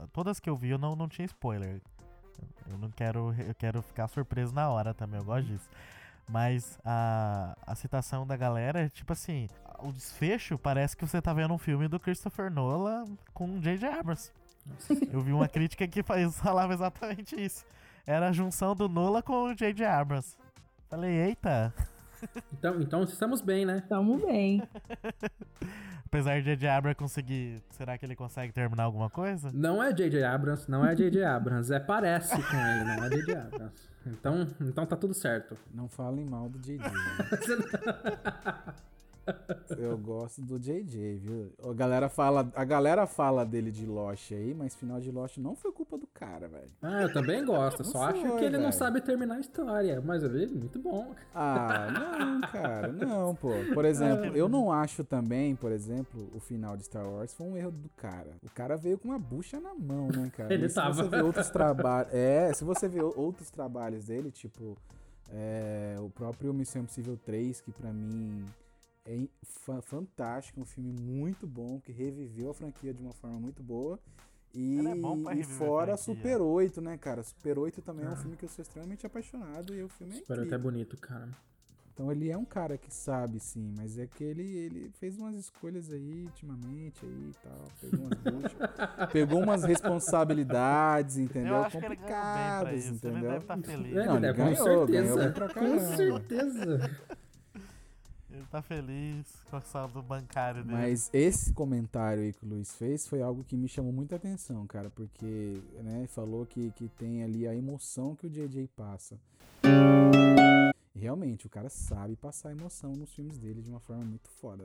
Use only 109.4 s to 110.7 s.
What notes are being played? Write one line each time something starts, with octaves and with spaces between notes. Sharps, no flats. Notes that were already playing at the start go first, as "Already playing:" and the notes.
C#3 G3 C#4 D5
E5
F#5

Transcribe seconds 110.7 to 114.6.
E realmente, o cara sabe passar emoção nos filmes dele de uma forma muito foda,